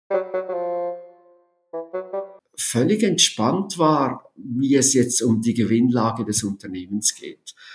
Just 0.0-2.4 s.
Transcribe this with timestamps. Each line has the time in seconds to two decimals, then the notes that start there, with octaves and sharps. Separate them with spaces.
0.10 G3
0.14 F#3
0.34 F#3
0.49 F#3
0.53 F3
1.73 E3
1.94 F#3
2.13 G3